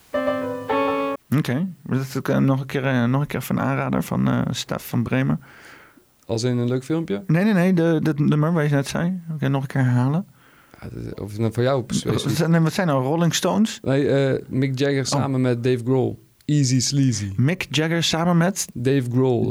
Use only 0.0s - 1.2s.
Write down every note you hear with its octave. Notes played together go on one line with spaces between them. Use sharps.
C4 D5
D5
B4
C#4 A4
A4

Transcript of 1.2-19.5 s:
Oké. Dat is eh, nog, een keer, eh, nog een keer van aanrader van eh Stef van Bremen. Als in een leuk filmpje. Nee, nee, nee. De, dat nummer waar je net zei. Oké, nog een keer herhalen. Ja, is- Of nou voor jou specifiek. zijn, wat zijn nou Rolling Stones? Nee, eh, Mick Jagger samen met Dave Grohl. Easy Sleazy. Mick Jagger samen met Dave Grohl.